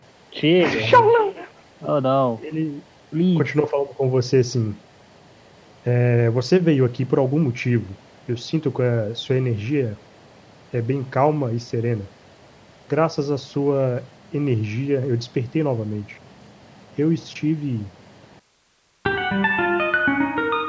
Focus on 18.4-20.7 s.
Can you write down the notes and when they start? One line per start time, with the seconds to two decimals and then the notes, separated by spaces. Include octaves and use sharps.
19.06 G4
19.18 F#5
19.31 G3
19.44 A5
19.59 F4
19.80 D#5
19.94 F#6
20.07 C#4
20.20 D#4
20.38 A#4
20.52 D#6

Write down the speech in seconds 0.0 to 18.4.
Chega. Oh não. Ele Please. continuou falando com você assim. é, você veio aqui por algum motivo. Eu sinto que a sua energia é bem calma e serena. Graças à sua energia, eu despertei novamente. Eu estive